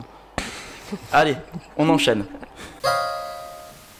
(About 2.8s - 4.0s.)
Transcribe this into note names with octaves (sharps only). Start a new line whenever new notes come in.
C5 C#5 D#5 F5 G5 B5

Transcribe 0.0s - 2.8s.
hein. Allez, on enchaîne.